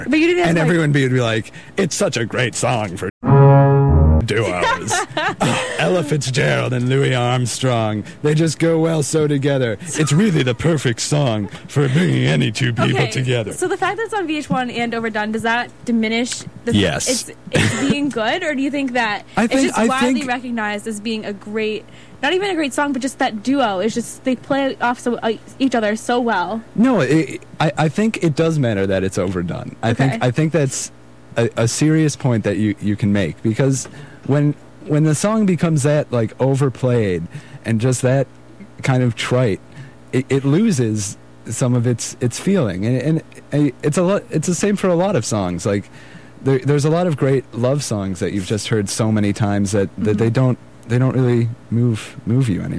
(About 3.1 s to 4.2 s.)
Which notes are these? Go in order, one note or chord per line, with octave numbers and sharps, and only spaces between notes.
C#3
D#2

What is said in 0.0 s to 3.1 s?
Mm-hmm. But you didn't and like- everyone would be like, it's such a great song for